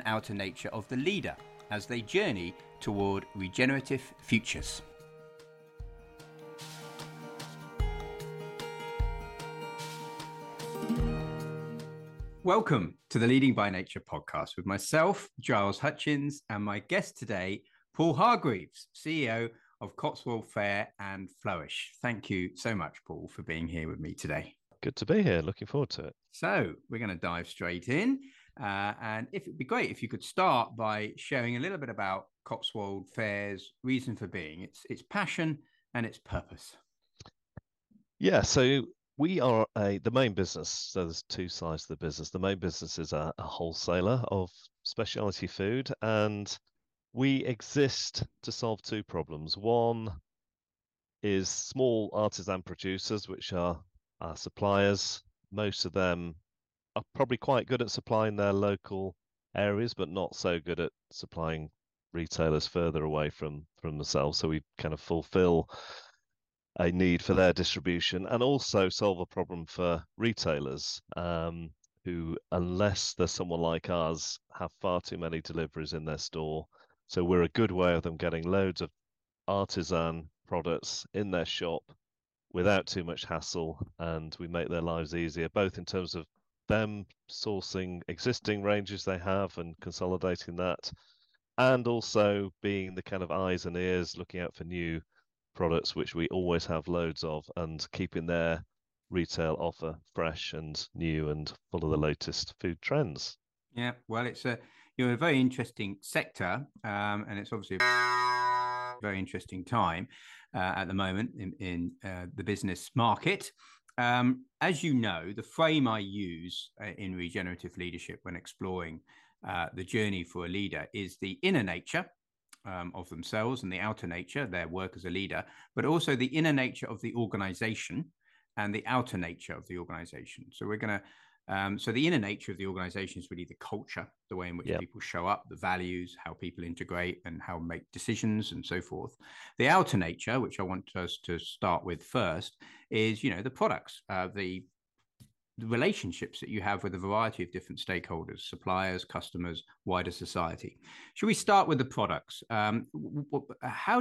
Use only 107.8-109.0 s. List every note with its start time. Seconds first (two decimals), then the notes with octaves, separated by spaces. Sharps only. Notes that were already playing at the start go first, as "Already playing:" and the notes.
Already playing: B2